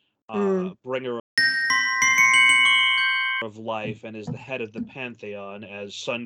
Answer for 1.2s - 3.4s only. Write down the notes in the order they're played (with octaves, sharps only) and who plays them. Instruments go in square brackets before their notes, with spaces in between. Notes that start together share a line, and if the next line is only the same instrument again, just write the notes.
[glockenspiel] G6 A#6
C6 B6
C6 C7
C#7
G6 F#7
F#7
C#6 G7
G6